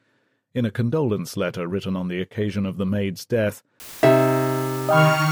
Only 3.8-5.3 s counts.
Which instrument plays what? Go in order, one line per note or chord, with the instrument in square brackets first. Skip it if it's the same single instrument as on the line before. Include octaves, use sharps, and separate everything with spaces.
[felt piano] C3 D#4 [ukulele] E5
[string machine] D#3 C#6 F6 [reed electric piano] D#5 G5 B5